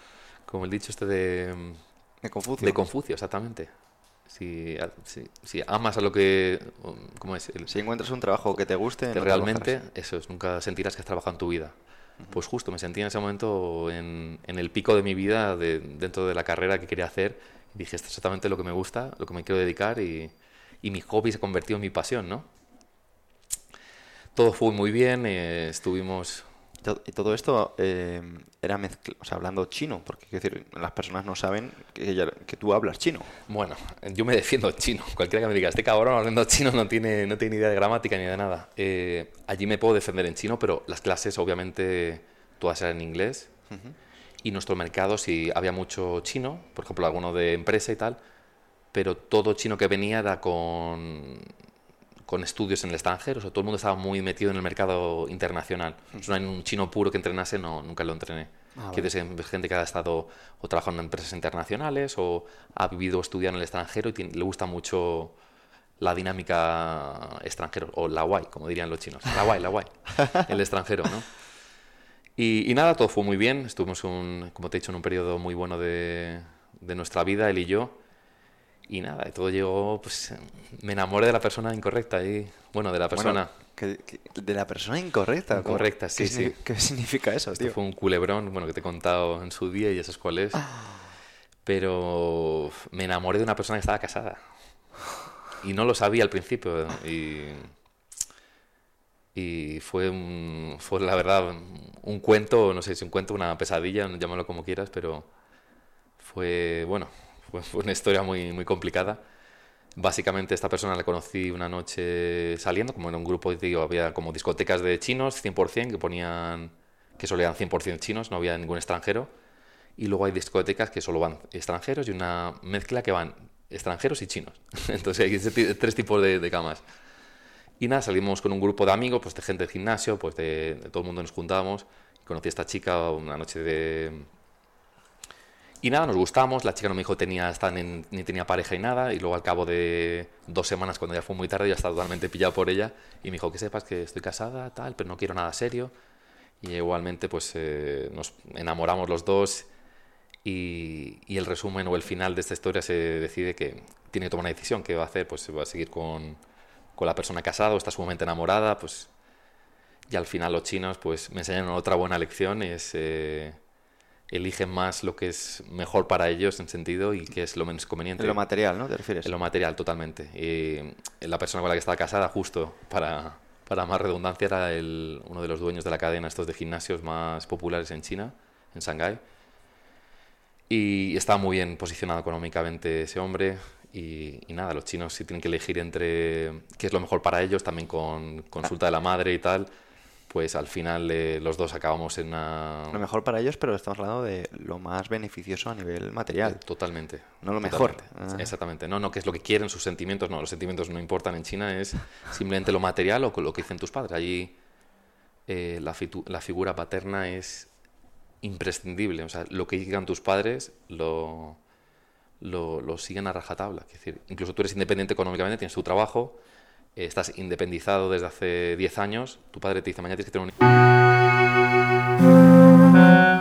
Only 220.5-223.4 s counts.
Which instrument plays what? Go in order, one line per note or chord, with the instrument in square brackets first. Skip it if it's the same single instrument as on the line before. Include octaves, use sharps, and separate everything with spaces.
[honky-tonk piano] B2 [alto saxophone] F#4
[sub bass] F3 [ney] C4
[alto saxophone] F#3